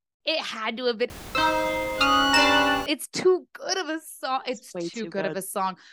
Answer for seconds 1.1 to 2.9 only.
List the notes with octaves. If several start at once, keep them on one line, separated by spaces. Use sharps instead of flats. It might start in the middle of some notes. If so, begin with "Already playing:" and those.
D#4 C5 E6 G6
C#4 D#6 F6 F#6
G2 D4 D5 A#5 E7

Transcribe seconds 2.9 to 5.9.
It's too good of a song. It's, it's too, too good, good, of a song.